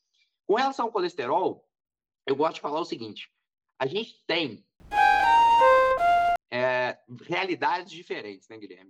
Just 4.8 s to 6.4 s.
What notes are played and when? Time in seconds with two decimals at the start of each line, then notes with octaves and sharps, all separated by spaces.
4.93 G5 G#5
5.27 A#5
5.60 C5
6.01 F5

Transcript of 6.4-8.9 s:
é, realidades diferentes, né, Guilherme?